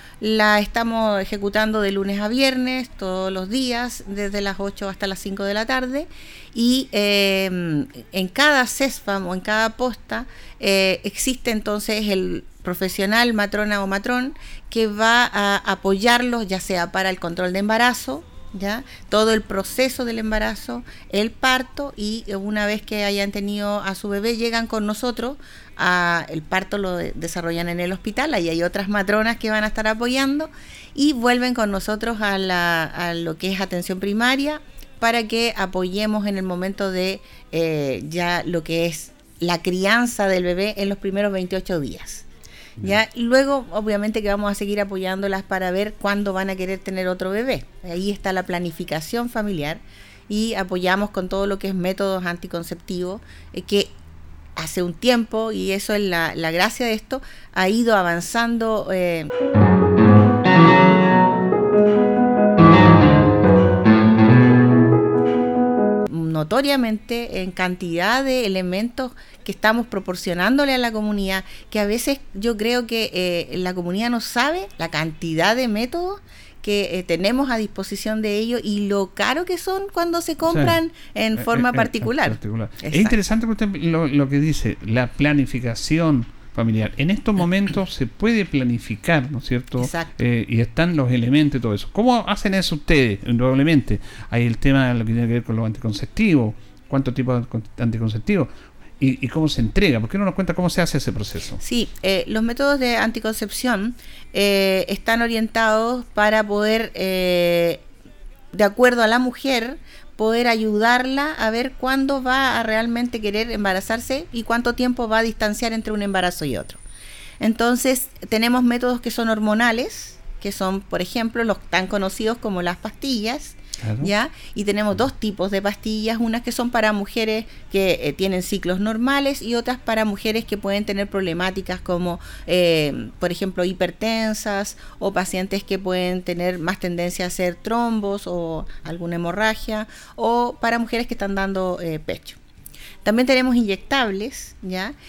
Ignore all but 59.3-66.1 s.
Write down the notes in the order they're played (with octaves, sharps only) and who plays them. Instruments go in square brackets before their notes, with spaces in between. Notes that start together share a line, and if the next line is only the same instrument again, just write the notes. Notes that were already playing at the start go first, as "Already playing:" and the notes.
Already playing: [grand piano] B4
C#4
[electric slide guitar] G#2
[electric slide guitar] F#2 [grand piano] G#4
[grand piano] G#4
[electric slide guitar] A2
[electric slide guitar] G#2 [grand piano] B3
[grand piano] B3
[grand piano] C#3 [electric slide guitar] F#3
[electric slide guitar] E3
[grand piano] C#3 [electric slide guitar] F#3
[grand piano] A3
B2
A3
G#4
G#3
B3
B3
G#3
[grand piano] G#2 [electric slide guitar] E3
[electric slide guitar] F#3
[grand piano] G#2
[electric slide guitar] E3
[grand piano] G#2 [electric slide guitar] D3
[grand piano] G#3
[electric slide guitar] F#2 [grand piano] B4
[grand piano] F#3
[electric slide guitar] A2 [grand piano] A3
[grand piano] A3
[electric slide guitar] A2
[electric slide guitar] B2 [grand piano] G#4
[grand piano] G#4
E4
G#4
B3
B3
B3
G#3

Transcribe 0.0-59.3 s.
la estamos ejecutando de lunes a viernes, todos los días, desde las 8 hasta las 5 de la tarde. Y eh, en cada CESFAM o en cada posta eh, existe entonces el profesional matrona o matrón que va a apoyarlos, ya sea para el control de embarazo, ¿ya? Todo el proceso del embarazo, el parto y una vez que hayan tenido a su bebé llegan con nosotros, a, el parto lo de- desarrollan en el hospital, ahí hay otras matronas que van a estar apoyando y vuelven con nosotros a, la, a lo que es atención primaria para que apoyemos en el momento de eh, ya lo que es la crianza del bebé en los primeros 28 días. ¿Ya? Y luego, obviamente, que vamos a seguir apoyándolas para ver cuándo van a querer tener otro bebé. Ahí está la planificación familiar. y apoyamos con todo lo que es métodos anticonceptivos, eh, que hace un tiempo, y eso es la, la gracia de esto, ha ido avanzando eh,